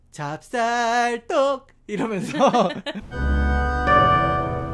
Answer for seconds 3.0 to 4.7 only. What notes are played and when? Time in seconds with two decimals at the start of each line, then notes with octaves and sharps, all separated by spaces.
3.11 C#2 D3 B3 F#5 G6
3.87 E2 A2 C3 D5